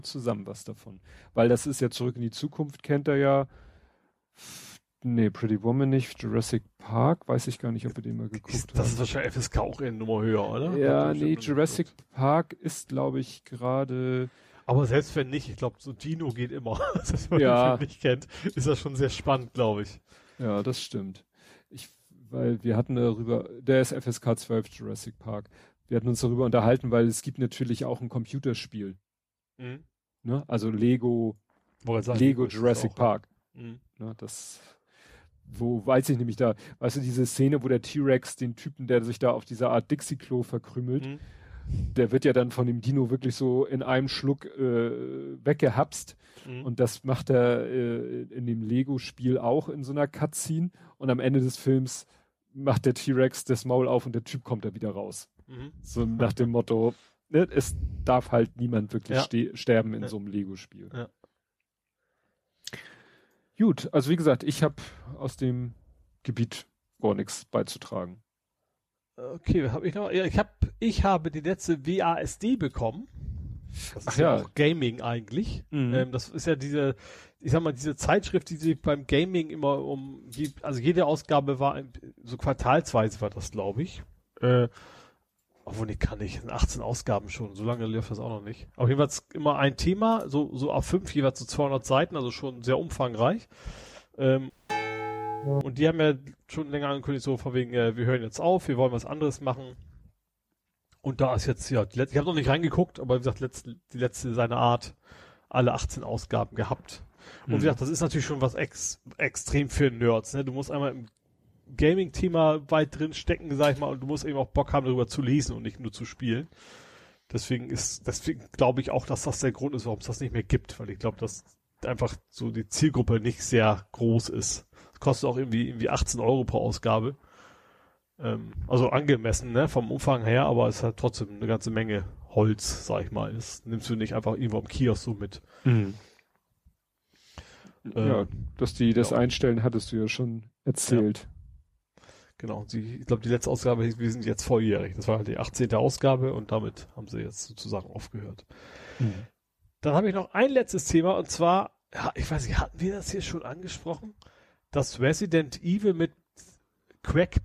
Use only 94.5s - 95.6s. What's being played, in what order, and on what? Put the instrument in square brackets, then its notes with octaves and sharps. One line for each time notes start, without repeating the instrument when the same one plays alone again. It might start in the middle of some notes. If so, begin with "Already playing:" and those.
[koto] A2 A4 G5 [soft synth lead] G#5
[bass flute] C#3